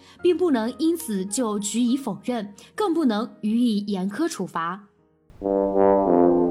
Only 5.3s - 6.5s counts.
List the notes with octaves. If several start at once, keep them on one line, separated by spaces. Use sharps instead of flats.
G2
G2
F2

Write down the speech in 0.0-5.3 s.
并不能因此就予以否认，更不能予以严苛处罚。